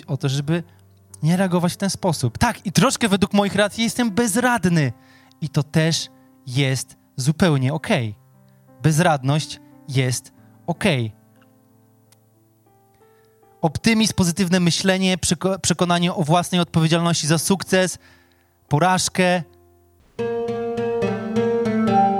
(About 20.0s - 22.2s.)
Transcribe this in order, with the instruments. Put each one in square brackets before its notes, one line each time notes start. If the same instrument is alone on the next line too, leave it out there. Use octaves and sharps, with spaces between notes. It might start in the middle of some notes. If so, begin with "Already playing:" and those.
[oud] A#3
A#3
A#3
G3
A3
A#3
A3
G3